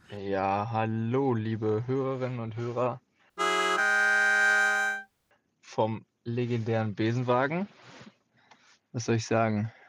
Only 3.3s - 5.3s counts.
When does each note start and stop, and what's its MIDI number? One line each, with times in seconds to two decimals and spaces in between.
3.39 3.76 54
3.39 3.76 64
3.39 3.76 68
3.78 4.98 56
3.78 4.98 79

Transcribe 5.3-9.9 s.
vom legendären Besenwagen. Was soll ich sagen?